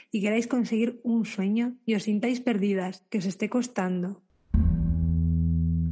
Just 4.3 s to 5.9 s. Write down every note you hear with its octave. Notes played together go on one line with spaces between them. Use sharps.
E2